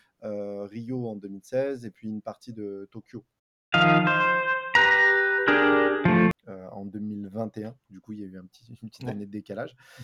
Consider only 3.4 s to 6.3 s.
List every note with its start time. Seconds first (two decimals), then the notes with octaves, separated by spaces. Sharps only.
3.74 D#3 F3 D#5 F5
4.07 C5
4.75 G4 B4 A#5
5.48 D4 G4 G#4 A#4
6.05 F3 A3